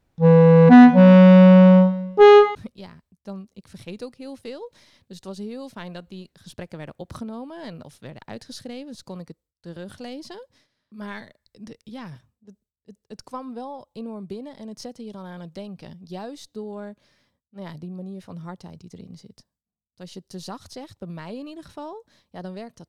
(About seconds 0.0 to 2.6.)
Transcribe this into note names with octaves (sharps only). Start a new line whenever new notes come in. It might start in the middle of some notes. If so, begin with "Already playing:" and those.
E3
B3
F#3
G#4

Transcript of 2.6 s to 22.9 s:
ja, dan, ik vergeet ook heel veel. Dus het was heel fijn dat die gesprekken werden opgenomen en of werden uitgeschreven. Dus kon ik het teruglezen. Maar de, ja, het, het kwam wel enorm binnen en het zette je dan aan het denken. Juist door nou ja, die manier van hardheid die erin zit. als je het te zacht zegt, bij mij in ieder geval, ja, dan werkt dat